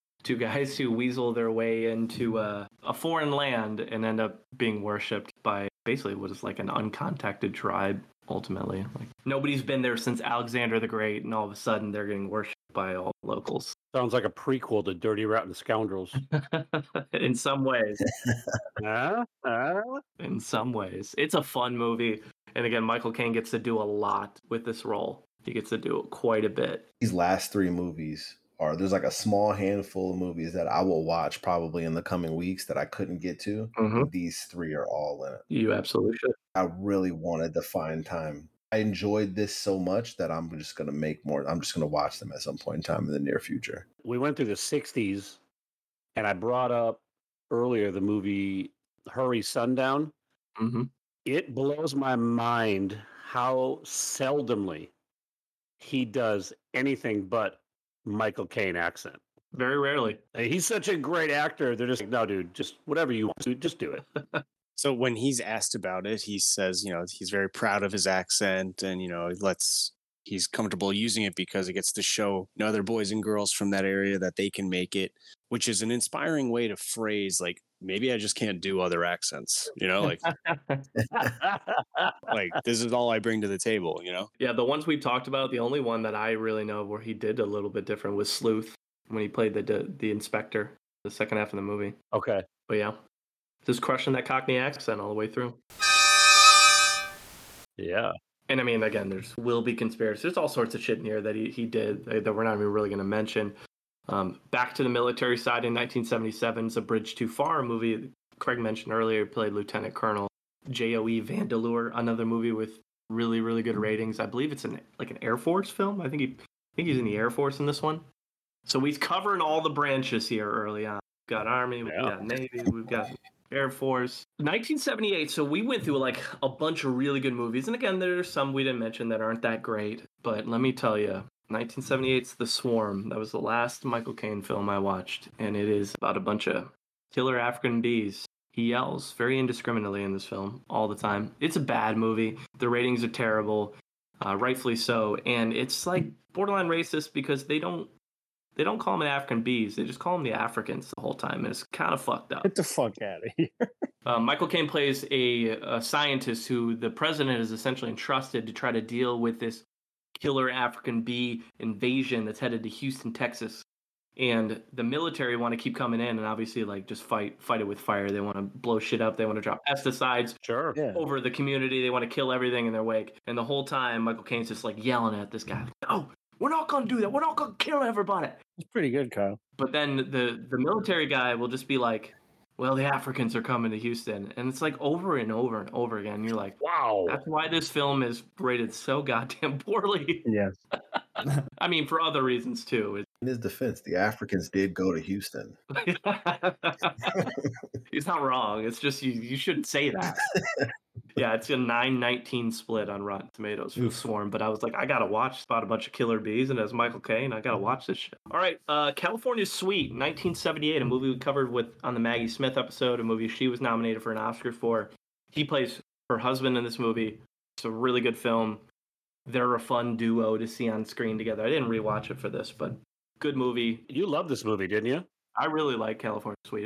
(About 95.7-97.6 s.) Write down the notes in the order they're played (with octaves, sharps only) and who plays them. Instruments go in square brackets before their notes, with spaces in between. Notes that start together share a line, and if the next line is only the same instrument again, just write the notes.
[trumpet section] D5 G5 [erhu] D#6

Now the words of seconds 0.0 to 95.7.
two guys who weasel their way into uh, a foreign land and end up being worshipped by basically what is like an uncontacted tribe, ultimately. Like nobody's been there since Alexander the Great, and all of a sudden they're getting worshipped by all the locals. Sounds like a prequel to Dirty Rotten Scoundrels. in some ways. huh? Huh? in some ways. It's a fun movie. And again, Michael Caine gets to do a lot with this role. He gets to do quite a bit. These last three movies are there's like a small handful of movies that I will watch probably in the coming weeks that I couldn't get to. Mm-hmm. These three are all in it. You absolutely should. I really wanted to find time. I enjoyed this so much that I'm just going to make more. I'm just going to watch them at some point in time in the near future. We went through the 60s, and I brought up earlier the movie Hurry Sundown. Mm-hmm. It blows my mind how seldomly he does anything but Michael Caine accent. Very rarely. He's such a great actor. They're just like, no, dude, just whatever you want to, just do it. So when he's asked about it, he says, you know, he's very proud of his accent and, you know, lets he's comfortable using it because it gets to show you know, other boys and girls from that area that they can make it, which is an inspiring way to phrase like maybe I just can't do other accents, you know, like like this is all I bring to the table, you know. Yeah, the ones we've talked about, the only one that I really know where he did a little bit different was Sleuth when he played the the inspector, the second half of the movie. okay. But yeah, just crushing that Cockney accent all the way through.